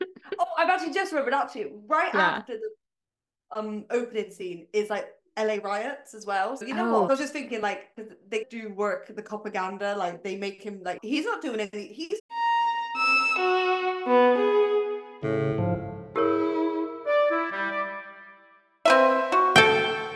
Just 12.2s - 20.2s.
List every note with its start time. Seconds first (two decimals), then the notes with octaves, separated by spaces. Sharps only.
12.33 A#5
12.97 E6
13.39 F#4
14.07 B3
14.38 G#4
15.23 A2 C#3
15.58 G#2 F3
16.16 E4 G4 G#4 A#4 C#5 E6
17.07 D5
17.30 E4
17.51 G3
17.71 D5
18.85 C4 B4 E5
19.32 F#4
19.56 A4 G5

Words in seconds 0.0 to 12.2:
oh, I've actually just remembered actually right Yeah. after the um opening scene is like LA riots as well. So you know Oh. what? I was just thinking like they do work the propaganda, like they make him like he's not doing anything, he's